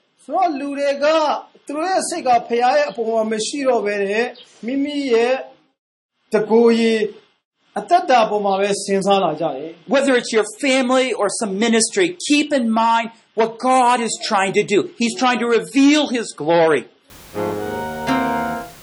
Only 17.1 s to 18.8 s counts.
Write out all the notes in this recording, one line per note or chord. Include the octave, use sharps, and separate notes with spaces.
F2 G#2 F3 A3 C5
D#2 A#4 F#5
E3 A#3 C4 F5